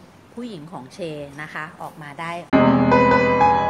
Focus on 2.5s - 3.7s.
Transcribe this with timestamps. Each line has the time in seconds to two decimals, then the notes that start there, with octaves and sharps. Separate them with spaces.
2.53 F1 E2 C3 G#3
2.91 B4
3.11 B4
3.41 G#5